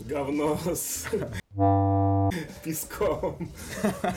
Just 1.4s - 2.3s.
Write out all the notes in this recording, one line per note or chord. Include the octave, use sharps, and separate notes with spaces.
G2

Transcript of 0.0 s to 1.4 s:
Говно с